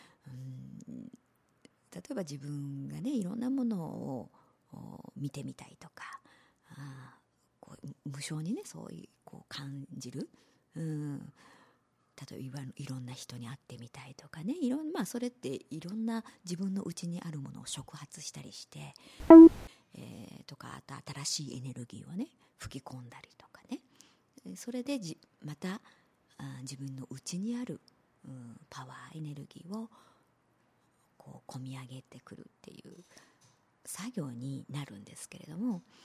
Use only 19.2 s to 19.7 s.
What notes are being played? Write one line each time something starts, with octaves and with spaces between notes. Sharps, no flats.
E4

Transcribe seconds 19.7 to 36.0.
えー、とかあと新しいエネルギーをね吹き込んだりとかね。それでじまたあ自分の内にある、うん、パワーエネルギーをこう込み上げてくるっていう作業になるんですけれども